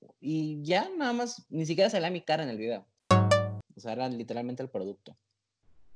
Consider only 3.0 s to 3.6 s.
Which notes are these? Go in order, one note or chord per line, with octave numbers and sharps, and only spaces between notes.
G#2 F#3 C#5
D5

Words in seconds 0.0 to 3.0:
y ya nada más, ni siquiera salía mi cara en el video,